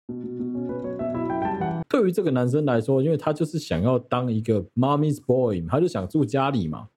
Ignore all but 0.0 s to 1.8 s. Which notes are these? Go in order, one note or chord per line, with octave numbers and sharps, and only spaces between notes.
B2
B2
B2
C#4
B2 B4
F#3 C#5
B2 E5
E4 E5
F#2 G5
G5
G3 A5
E3 F#5